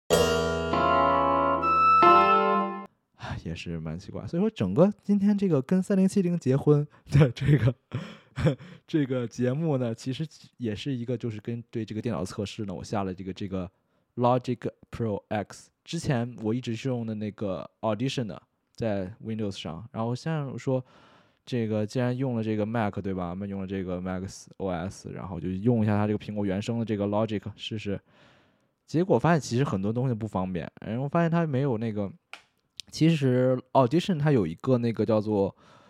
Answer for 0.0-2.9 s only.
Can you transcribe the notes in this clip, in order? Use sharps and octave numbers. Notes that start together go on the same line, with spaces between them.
E2 A#4
C#4 E4 F4
E6
G3 F4 A4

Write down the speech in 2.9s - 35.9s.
也是蛮奇怪。所以说，整个今天这个跟三零七零结婚的这个。这个节目呢，其实也是一个，就是跟对这个电脑测试呢，我下了这个这个 Logic Pro X。之前我一直是用的那个 Audition 的，在 Windows 上。然后现在说，这个既然用了这个 Mac 对吧？我们用了这个 Mac OS，然后就用一下它这个苹果原生的这个 Logic 试试。结果发现其实很多东西不方便，然后发现它没有那个。其实 Audition 它有一个那个叫做，